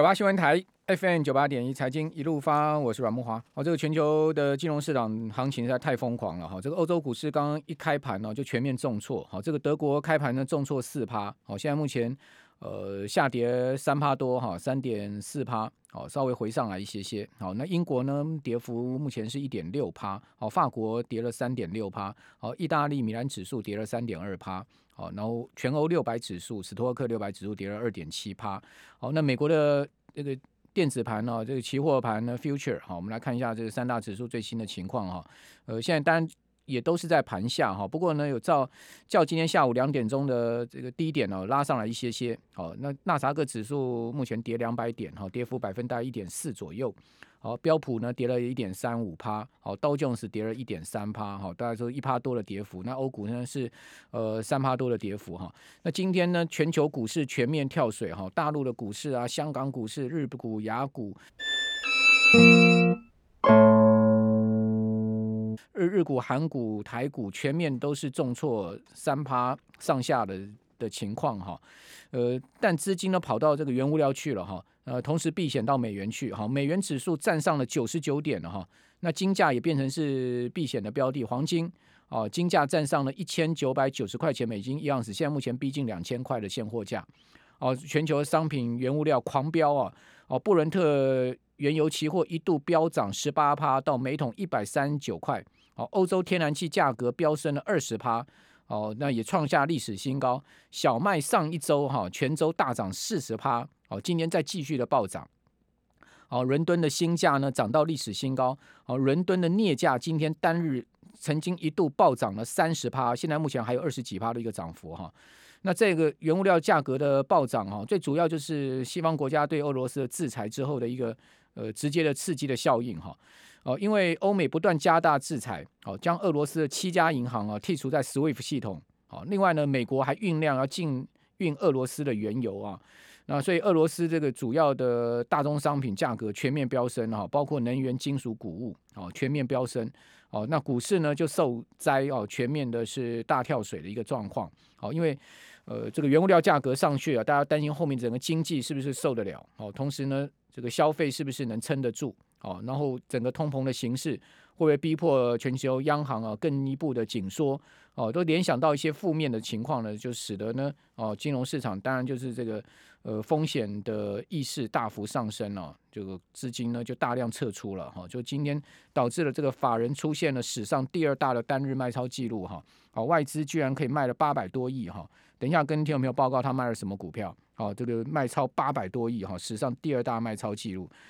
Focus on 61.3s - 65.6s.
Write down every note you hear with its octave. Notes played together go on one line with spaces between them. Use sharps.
A6
E6 D7
F3 A#3
A2 C#5 C6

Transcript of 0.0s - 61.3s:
九八新闻台 FM 九八点一财经一路发，我是阮木华。哦，这个全球的金融市场行情实在太疯狂了哈。这个欧洲股市刚刚一开盘呢，就全面重挫。好，这个德国开盘呢重挫四趴。好，现在目前呃下跌三趴多哈，三点四趴。好，稍微回上来一些些。好，那英国呢跌幅目前是一点六趴。好，法国跌了三点六趴。好，意大利米兰指数跌了三点二趴。好，然后全欧六百指数，斯托克六百指数跌了二点七趴。好，那美国的这个 电子盘呢，这个期货盘呢，future，好，我们来看一下这个三大指数最新的情况哈。呃，现在当然也都是在盘下哈，不过呢，有照较今天下午两点钟的这个低点呢，拉上来一些些。好，那纳斯达克指数目前跌两百点哈，跌幅百分大概一点四左右。好，标普呢跌了一点三五趴，好，道琼斯跌了一点三趴，好，大概说一趴多的跌幅。那欧股呢是呃三趴多的跌幅哈。那今天呢，全球股市全面跳水哈，大陆的股市啊，香港股市、日股、亚股、